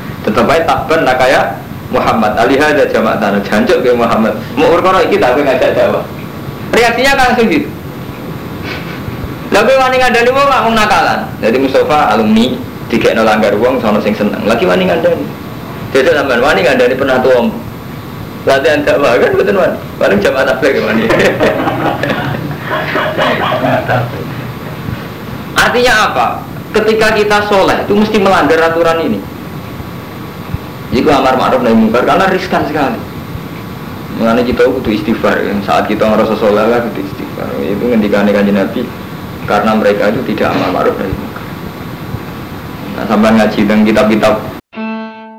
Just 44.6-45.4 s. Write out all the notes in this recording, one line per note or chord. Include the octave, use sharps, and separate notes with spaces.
A3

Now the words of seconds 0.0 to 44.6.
Tetap aja takban nak kayak Muhammad. Alihah ada jamak tanah jancuk ke Muhammad. Mau urkono kita aku ngajak jawab reaksinya langsung gitu. Lalu wani ngandani mau nggak nakalan. Jadi Mustafa alumni tiga nolanggar uang sono sing seneng. Lagi wani ngandani? Jadi sampean wani ngandani pernah tuang latihan dakwah kan betul man paling jamaah tabligh man artinya apa? Ketika kita soleh itu mesti melanggar aturan ini. Jika amar ma'ruf nahi mungkar karena riskan sekali. Mengenai kita butuh istighfar ya. saat kita merasa soleh lah butuh istighfar. Itu ngendikan kanji nabi karena mereka itu tidak amar ma'ruf nahi mungkar. Nah sampai ngaji dan kitab-kitab